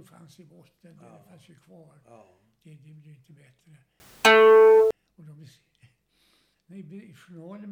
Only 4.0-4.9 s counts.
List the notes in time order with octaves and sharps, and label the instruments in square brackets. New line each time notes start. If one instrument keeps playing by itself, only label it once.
[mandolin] A3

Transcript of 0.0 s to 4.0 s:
fanns i botten. Ja. Det fanns ju kvar. Det, det blir inte bättre.